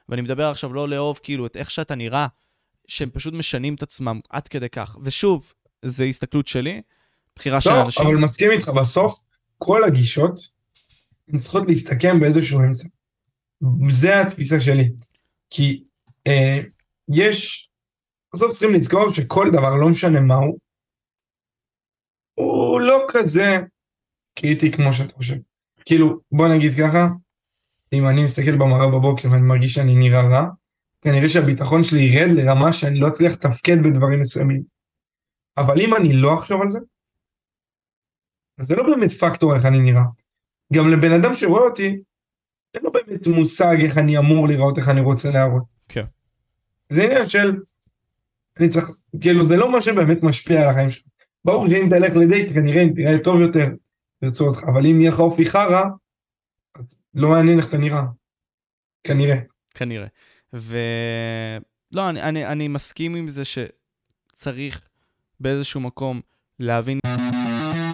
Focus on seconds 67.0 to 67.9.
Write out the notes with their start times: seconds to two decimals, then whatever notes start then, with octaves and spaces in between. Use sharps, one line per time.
67.04 B2
67.18 B2
67.32 B2
67.46 A#2
67.59 D#3
67.73 E3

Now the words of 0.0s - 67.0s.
ואני מדבר עכשיו לא לאהוב כאילו את איך שאתה נראה, שהם פשוט משנים את עצמם עד כדי כך. ושוב, זו הסתכלות שלי, בחירה של לא, אנשים. אבל מסכים איתך, בסוף כל הגישות הן צריכות להסתכם באיזשהו אמצע. זה התפיסה שלי. כי אה, יש, בסוף צריכים לזכור שכל דבר, לא משנה מהו, הוא לא כזה קריטי כמו שאתה חושב. כאילו, בוא נגיד ככה, אם אני מסתכל במראה בבוקר ואני מרגיש שאני נראה רע, כנראה שהביטחון שלי ירד לרמה שאני לא אצליח לתפקד בדברים מסוימים. אבל אם אני לא אחשוב על זה, אז זה לא באמת פקטור איך אני נראה. גם לבן אדם שרואה אותי, אין לו באמת מושג איך אני אמור לראות, איך אני רוצה להראות. כן. זה עניין של, אני צריך, כאילו זה לא מה שבאמת משפיע על החיים שלך. ברור שאם תלך לדייט כנראה אם תראה טוב יותר, ירצו אותך, אבל אם יהיה לך אופי חרא, אז לא מעניין איך אתה נראה. כנראה. כנראה. ולא, אני, אני, אני מסכים עם זה שצריך באיזשהו מקום להבין